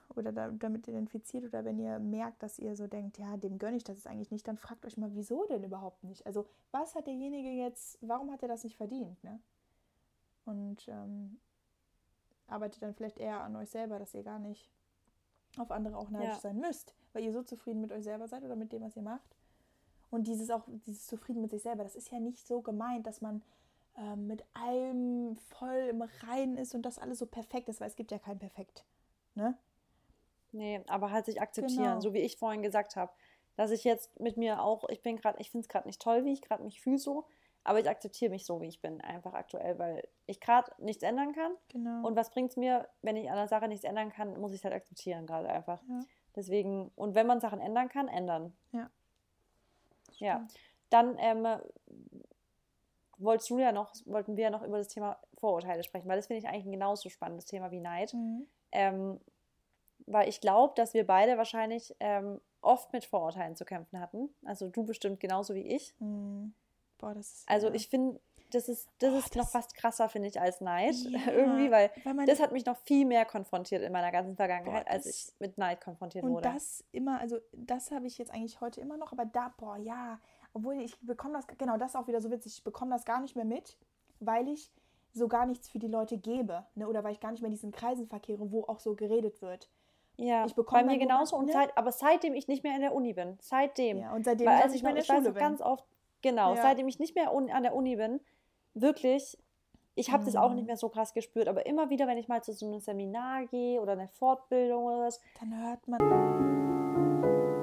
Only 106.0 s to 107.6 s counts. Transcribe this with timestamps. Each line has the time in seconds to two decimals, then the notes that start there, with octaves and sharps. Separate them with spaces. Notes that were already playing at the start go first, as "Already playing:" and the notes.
Already playing: D3 C#4 F4 G#4 A4
106.11 G#3 F#4
106.39 C#4
106.68 F4
106.95 D3 F4
107.23 G#3 B4